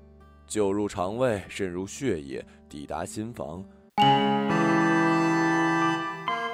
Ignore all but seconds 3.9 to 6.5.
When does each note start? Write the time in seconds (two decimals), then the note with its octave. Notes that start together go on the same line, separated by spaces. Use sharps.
3.98 C#3 G#3 G#5 F7 F#7
4.50 E3 G4 A5 B5
5.82 D6
6.28 A#3 C6